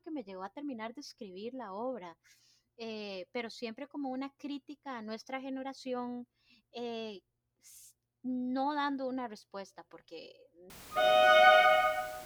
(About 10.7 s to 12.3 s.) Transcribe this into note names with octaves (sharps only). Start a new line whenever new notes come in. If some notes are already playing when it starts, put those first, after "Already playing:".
D#5 F#5